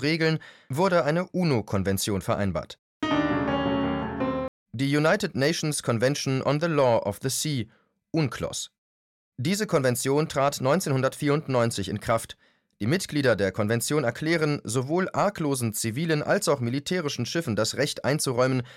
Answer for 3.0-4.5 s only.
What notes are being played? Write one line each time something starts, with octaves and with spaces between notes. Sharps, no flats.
D#4
D#2 D4
C#3 F#3 A3
D#2 C#4
C#3 F#3 A3
D#2
C#3 F#3 A3
D#2 C4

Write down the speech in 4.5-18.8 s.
Die United Nations Convention on the Law of the Sea, UNCLOS. Diese Konvention trat 1994 in Kraft. Die Mitglieder der Konvention erklären sowohl arglosen zivilen als auch militärischen Schiffen das Recht einzuräumen,